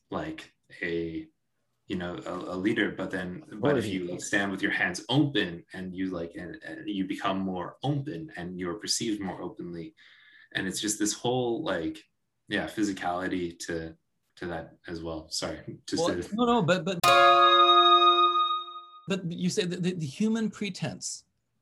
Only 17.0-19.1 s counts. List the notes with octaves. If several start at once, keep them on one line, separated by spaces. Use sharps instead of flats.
F4 C#5 D#6